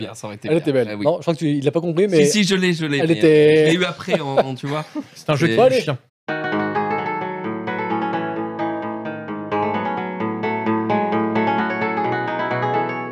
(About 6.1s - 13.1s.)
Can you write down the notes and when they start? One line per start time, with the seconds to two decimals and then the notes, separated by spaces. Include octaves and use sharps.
6.28 D#3 F#4
6.44 F#4
6.52 G#2
6.59 F#4
6.75 G#2 G#4
6.90 A4
6.98 F#3
7.06 A4
7.21 F#3
7.44 A2
7.67 F#3 B4
7.78 A4
7.90 A2 C#4
8.02 C#4
8.13 E3 C#4
8.36 A2
8.59 E3 D#4
8.82 A2
9.05 D#3
9.28 G#2
9.52 G#2 G#3
9.62 A3
9.74 F#3 B3
9.85 C#4
9.97 F#3
10.20 A2
10.43 F#3 A3
10.66 A2
10.90 F#3 G#3
11.12 A2
11.35 F#3 A3
11.47 C#4
11.58 A2 F#4
11.70 C#5
11.81 F#3 A4
11.97 G#4
12.04 B2
12.12 F#4
12.27 F#3 D#4
12.39 E4
12.51 B2 F#4
12.62 G#4
12.73 E3 A4
12.89 C#5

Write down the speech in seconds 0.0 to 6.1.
bien, ça aurait été Elle bien. était belle. Ah oui. Non, je crois que tu, il l'a pas compris, mais Si, si, je l'ai, je l'ai. Elle mais, était- euh, Je l'ai eu après, en, en- tu vois. c'est un jeu Et- qui Bon, fait allez. chien.